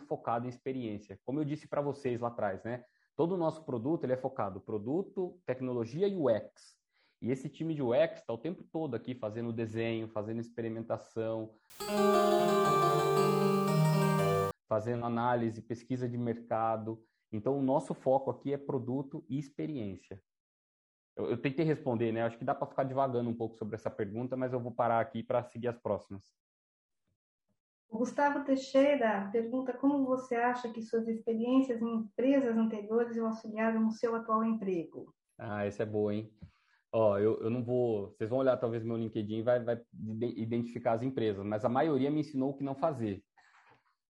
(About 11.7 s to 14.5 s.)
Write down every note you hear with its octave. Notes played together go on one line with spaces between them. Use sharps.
G#4
G#3
G4
G#3 F4
F4
F3
G4
D3 G4
F4
D3
G4
G3 G#4
G3
D#3 A#4
A#4
G3
C5
G2 D5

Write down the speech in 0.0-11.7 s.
focado em experiência. Como eu disse para vocês lá atrás, né? Todo o nosso produto ele é focado produto, tecnologia e UX. E esse time de UX está o tempo todo aqui fazendo desenho, fazendo experimentação,